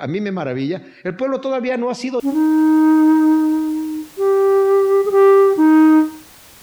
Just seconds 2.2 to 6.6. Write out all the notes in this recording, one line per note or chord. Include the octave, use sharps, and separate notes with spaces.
C#4
D#4
G4
G#4
G4
D#4